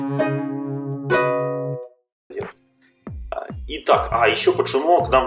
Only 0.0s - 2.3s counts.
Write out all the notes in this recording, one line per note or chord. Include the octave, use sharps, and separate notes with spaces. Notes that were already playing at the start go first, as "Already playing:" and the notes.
Already playing: C#3
D#4 G#4 D#5
F#4 B4 D#5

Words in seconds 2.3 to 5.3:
делать. А, итак, а еще почему к нам